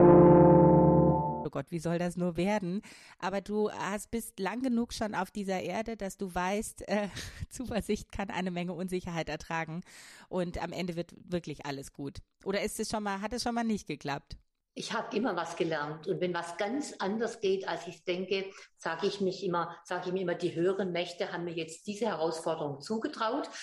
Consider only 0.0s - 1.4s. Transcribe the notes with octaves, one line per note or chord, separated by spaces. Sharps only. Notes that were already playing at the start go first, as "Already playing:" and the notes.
Already playing: D#2 D3 F3